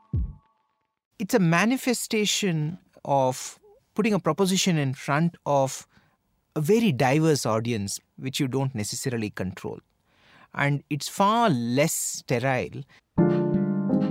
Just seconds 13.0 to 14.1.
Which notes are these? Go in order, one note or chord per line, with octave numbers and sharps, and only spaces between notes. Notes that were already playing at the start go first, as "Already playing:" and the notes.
D3 F3 G#3 D4 F4
G3
D#3 G#3 C4